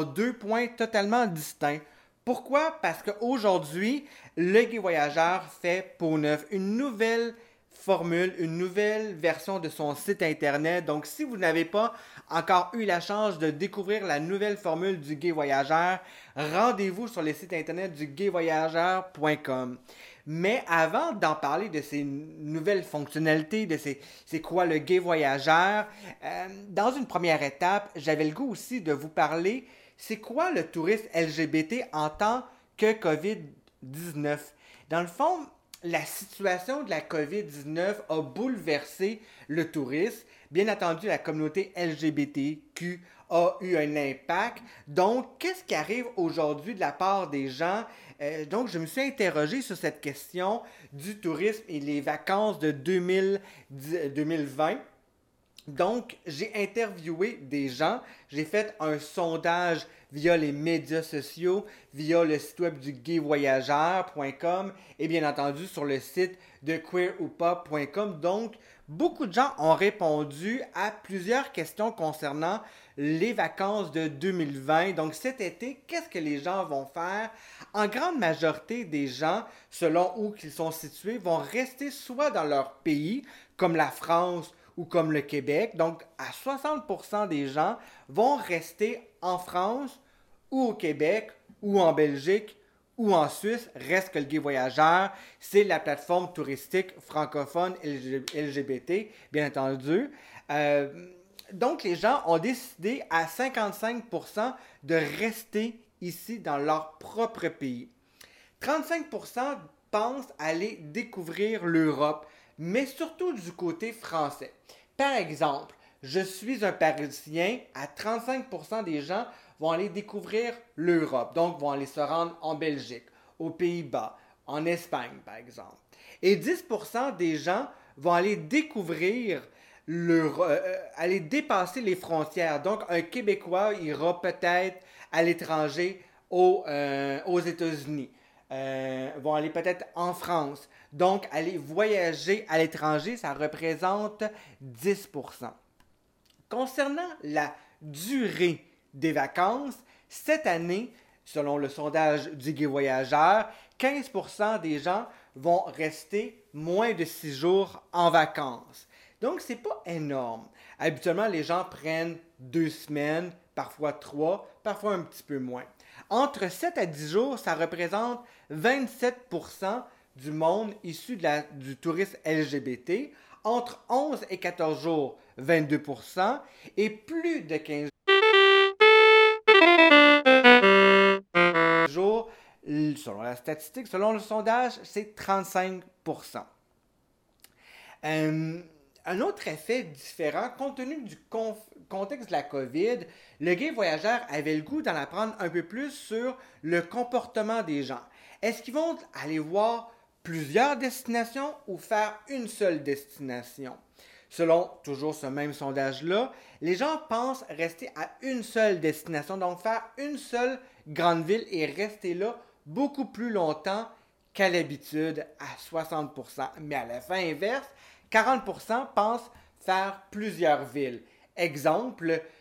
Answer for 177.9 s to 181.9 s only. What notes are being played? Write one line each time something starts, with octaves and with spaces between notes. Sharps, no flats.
G4
A4
G4
A4
A4
G4
E4
F4
E4
D4
C4
B3
G3
F3
E3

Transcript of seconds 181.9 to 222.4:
jours, selon la statistique, selon le sondage, c'est 35%. Euh, un autre effet différent, compte tenu du contexte de la COVID, le gay voyageur avait le goût d'en apprendre un peu plus sur le comportement des gens. Est-ce qu'ils vont aller voir plusieurs destinations ou faire une seule destination? Selon toujours ce même sondage-là, les gens pensent rester à une seule destination, donc faire une seule grande ville et rester là beaucoup plus longtemps qu'à l'habitude à 60%. Mais à la fin inverse, 40% pensent faire plusieurs villes. Exemple,